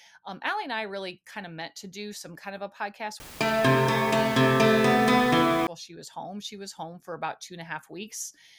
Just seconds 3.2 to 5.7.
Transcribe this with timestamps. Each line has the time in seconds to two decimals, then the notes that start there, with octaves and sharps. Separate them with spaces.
3.41 A3
3.64 C3
3.88 A3
4.12 A3
4.36 C3
4.60 A3
4.84 B3
5.08 B3
5.32 E3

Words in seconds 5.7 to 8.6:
while she was home. She was home for about two and a half weeks